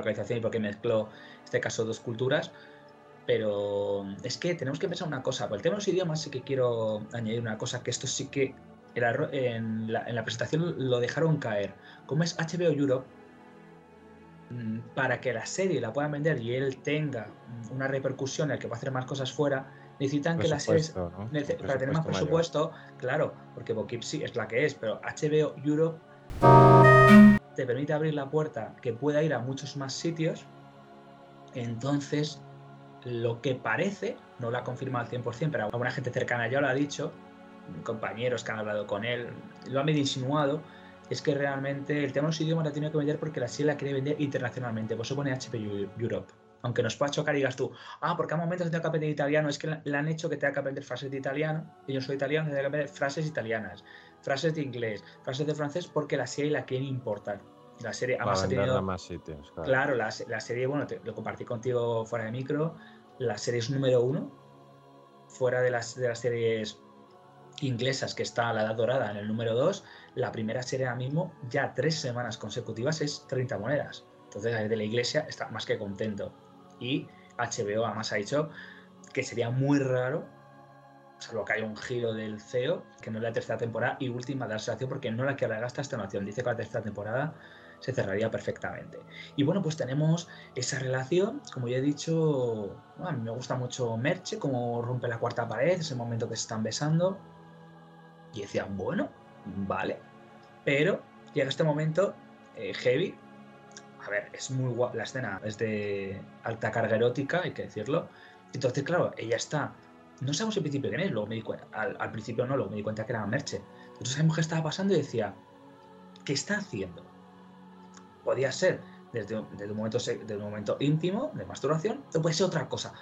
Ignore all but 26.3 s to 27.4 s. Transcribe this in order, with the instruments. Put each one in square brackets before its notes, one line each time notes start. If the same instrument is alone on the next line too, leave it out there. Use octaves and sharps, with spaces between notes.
[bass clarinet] C3 [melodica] F#3 A#3 D#4
[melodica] D#5
[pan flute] G#3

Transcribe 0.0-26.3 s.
localización y porque mezcló, en este caso, dos culturas. Pero es que tenemos que pensar una cosa. Por el tema de los idiomas sí que quiero añadir una cosa, que esto sí que en, la, en la presentación lo dejaron caer. Como es HBO Europe, mm, para que la serie la puedan vender y él tenga una repercusión en el que va a hacer más cosas fuera, necesitan que la serie ¿no? Para tener más presupuesto mayor. presupuesto, claro, porque Poughkeepsie es la que es, pero HBO Europe